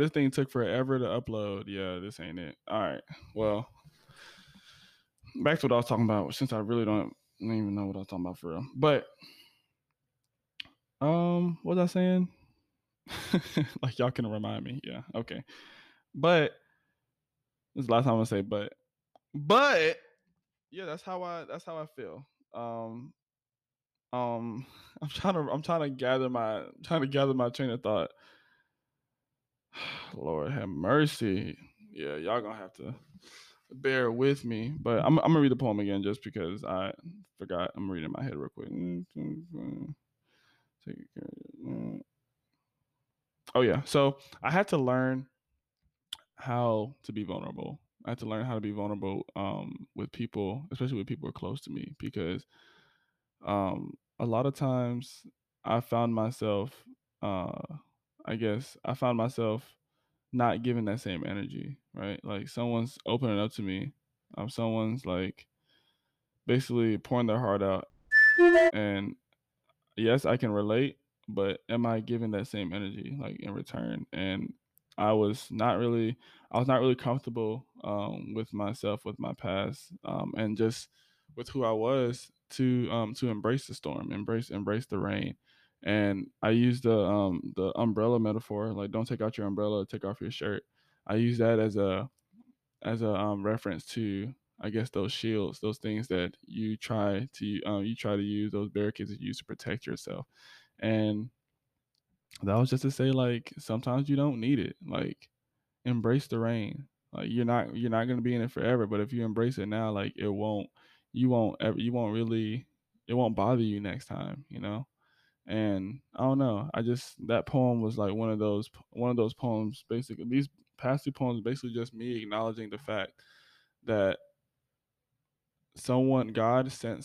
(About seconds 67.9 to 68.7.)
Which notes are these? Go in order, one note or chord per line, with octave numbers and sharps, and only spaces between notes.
A6
F4
E5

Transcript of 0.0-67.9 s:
this thing took forever to upload. Yeah, this ain't it. All right. Well, back to what I was talking about. Since I really don't, I don't even know what I was talking about for real. But um, what was I saying? like y'all can remind me. Yeah. Okay. But this is the last time I'm gonna say but. But yeah, that's how I that's how I feel. Um um I'm trying to I'm trying to gather my trying to gather my train of thought. Lord have mercy. Yeah, y'all gonna have to bear with me. But I'm, I'm gonna read the poem again just because I forgot. I'm reading my head real quick. Oh yeah. So I had to learn how to be vulnerable. I had to learn how to be vulnerable um, with people, especially with people who are close to me, because um, a lot of times I found myself uh, I guess I found myself not giving that same energy, right? Like someone's opening up to me, um, someone's like basically pouring their heart out,